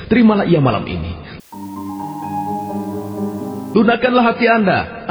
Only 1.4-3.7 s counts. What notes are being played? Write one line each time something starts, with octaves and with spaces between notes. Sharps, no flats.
G2 A#5
G2 C6
G#5
D#3 A#5
G2 G#5
G#2
G3
G#2
G3
C3